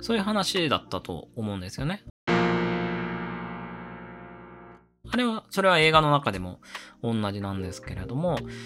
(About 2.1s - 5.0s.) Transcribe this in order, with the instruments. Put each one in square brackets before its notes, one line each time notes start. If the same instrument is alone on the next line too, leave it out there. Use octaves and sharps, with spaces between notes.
[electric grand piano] B1 A#2 F3 A#3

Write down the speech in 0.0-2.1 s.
そういう話だったと思うんですよね。